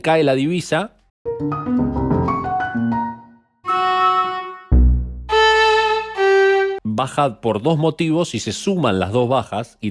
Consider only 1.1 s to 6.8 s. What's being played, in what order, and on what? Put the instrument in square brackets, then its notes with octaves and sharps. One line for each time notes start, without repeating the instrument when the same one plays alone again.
[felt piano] A#4
D3
D#6
B3
C#2
C2
F1
C#6
F#5
F#6
A#2
A#5
[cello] F#4 [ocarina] E6
[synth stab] B1
[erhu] A4
G4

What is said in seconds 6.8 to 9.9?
baja por dos motivos y se suman las dos bajas y